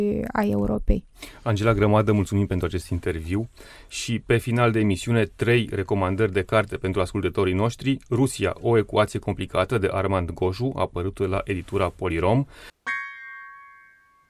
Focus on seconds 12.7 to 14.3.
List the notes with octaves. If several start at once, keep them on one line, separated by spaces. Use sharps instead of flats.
C#6 G6 G#6 A#6 C7 C#7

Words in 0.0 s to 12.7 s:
a Europei. Angela Grămadă, mulțumim pentru acest interviu și pe final de emisiune trei recomandări de carte pentru ascultătorii noștri. Rusia, o ecuație complicată de Armand Goju, apărută la editura Polirom.